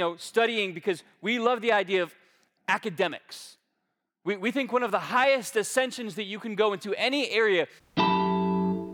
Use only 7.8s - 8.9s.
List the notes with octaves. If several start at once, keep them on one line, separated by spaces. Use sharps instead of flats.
F#2 E4 G4 A4 A5 B5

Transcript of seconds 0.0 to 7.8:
know studying because we love the idea of academics. We, we think one of the highest ascensions that you can go into any area